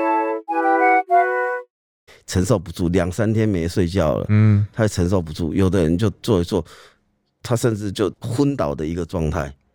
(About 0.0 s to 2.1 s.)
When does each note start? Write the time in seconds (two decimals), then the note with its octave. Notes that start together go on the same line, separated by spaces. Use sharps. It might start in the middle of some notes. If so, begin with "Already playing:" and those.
Already playing: E4 A4 C#5 A5
0.48 E4 G4 B4 G#5
0.63 G5
0.79 F#5
1.08 F#4 B4 F5